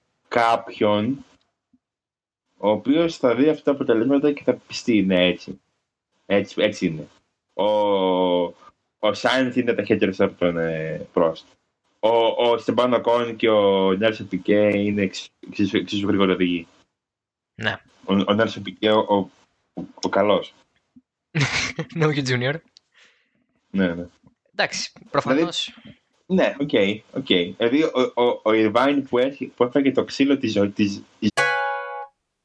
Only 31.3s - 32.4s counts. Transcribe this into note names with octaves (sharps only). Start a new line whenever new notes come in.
B4 C#5 F5 G#5